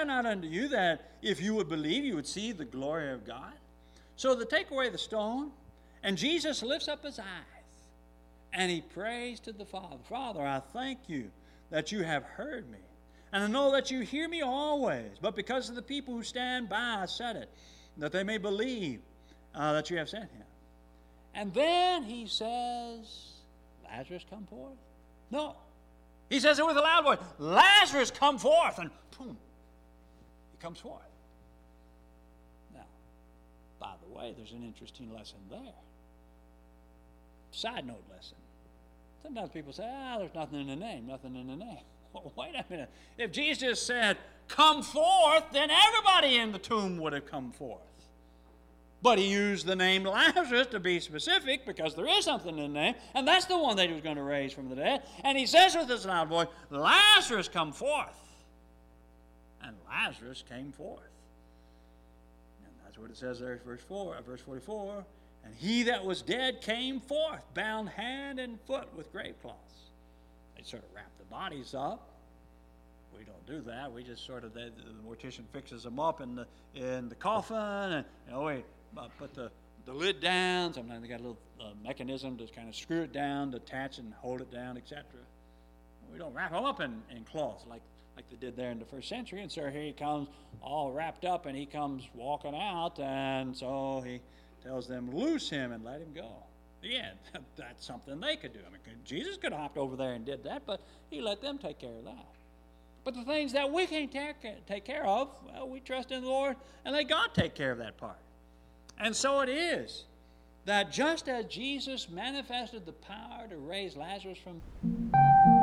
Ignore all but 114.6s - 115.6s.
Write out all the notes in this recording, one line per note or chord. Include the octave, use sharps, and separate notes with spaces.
F3 A#3
C#3 G5
F3 A#3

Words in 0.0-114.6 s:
I not unto you that if you would believe, you would see the glory of God? So they take away the stone, and Jesus lifts up his eyes and he prays to the Father Father, I thank you that you have heard me. And I know that you hear me always, but because of the people who stand by, I said it that they may believe uh, that you have sent him. And then he says, Lazarus, come forth? No. He says it with a loud voice, Lazarus, come forth. And boom, he comes forth. Now, by the way, there's an interesting lesson there. Side note lesson. Sometimes people say, ah, there's nothing in the name, nothing in the name. Well, wait a minute. If Jesus said, come forth, then everybody in the tomb would have come forth. But he used the name Lazarus to be specific because there is something in the name, and that's the one that he was going to raise from the dead. And he says with his loud voice, Lazarus, come forth. And Lazarus came forth. And that's what it says there, verse 4, uh, verse 44. And he that was dead came forth, bound hand and foot with grave cloths. They sort of wrap the bodies up. We don't do that. We just sort of the, the mortician fixes them up in the in the coffin, and you know we uh, put the the lid down. Sometimes they got a little uh, mechanism to kind of screw it down, to attach and hold it down, etc. We don't wrap them up in, in cloths like like they did there in the first century. And so here he comes all wrapped up, and he comes walking out, and so he tells them loose him and let him go yeah, that's something they could do. I mean, Jesus could have hopped over there and did that, but he let them take care of that. But the things that we can't take care of, well, we trust in the Lord and let God take care of that part. And so it is that just as Jesus manifested the power to raise Lazarus from